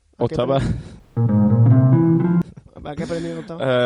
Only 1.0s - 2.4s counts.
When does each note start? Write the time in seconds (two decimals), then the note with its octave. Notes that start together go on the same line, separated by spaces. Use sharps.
1.17 A#2
1.29 G#2
1.50 A#2
1.66 C#3
1.70 C3
1.92 E3
2.20 E3
2.24 F3